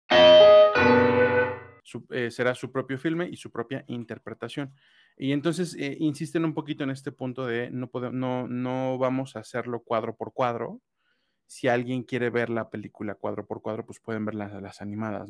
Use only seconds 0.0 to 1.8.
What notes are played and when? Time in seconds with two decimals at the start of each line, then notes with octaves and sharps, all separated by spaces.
0.11 F2 D#5 F#5
0.40 G#4
0.75 F#1 G2 B2 B4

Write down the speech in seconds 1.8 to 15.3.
Eh, será su propio filme y su propia interpretación. Y entonces insisten un poquito en este punto de no, no, no vamos a hacerlo cuadro por cuadro. Si alguien quiere ver la película cuadro por cuadro, pues pueden ver las, las animadas,